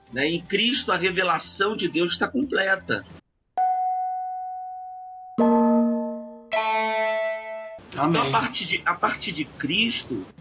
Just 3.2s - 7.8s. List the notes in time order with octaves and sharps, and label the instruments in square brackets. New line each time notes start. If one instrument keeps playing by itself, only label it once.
[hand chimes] F#5
A#3 A#4 D#5 A5
[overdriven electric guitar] E5 A5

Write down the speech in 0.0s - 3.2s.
Né? Em Cristo, a revelação de Deus está completa.